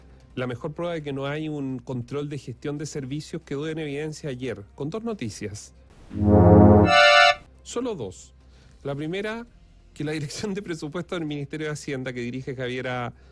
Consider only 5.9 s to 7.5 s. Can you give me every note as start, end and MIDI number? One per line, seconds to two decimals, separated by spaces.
6.13 6.84 41
6.13 6.84 44
6.85 7.30 74
6.85 7.30 77
6.85 7.30 78
6.85 7.30 88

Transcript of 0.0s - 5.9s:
la mejor prueba de que no hay un control de gestión de servicios quedó en evidencia ayer, con dos noticias,